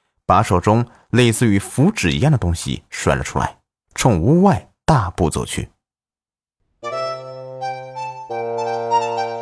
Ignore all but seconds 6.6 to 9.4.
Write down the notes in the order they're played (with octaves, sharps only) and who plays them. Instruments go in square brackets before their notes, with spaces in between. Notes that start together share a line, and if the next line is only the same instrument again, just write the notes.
[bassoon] A#2 [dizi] D5
[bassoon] C3 [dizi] E5
[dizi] G5
A5
[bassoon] A#2 [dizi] G5
[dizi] A5
G5
A#5
A5
G5